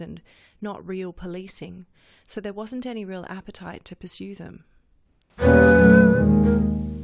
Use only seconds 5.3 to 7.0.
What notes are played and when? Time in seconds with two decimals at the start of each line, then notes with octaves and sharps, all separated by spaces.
5.40 E2 B2 G3 A#3 C#4 B4
5.78 A#2 F#3 A3
6.16 D#2 D#3 G#3
6.44 A#4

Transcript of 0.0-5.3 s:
and not real policing, so there wasn't any real appetite to pursue them.